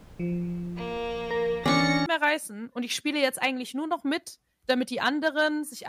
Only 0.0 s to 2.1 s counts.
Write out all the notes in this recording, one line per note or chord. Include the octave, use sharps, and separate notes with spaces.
F3
A#3
A#4
E3 C#4 D4 C#6 A6 A#6 C#7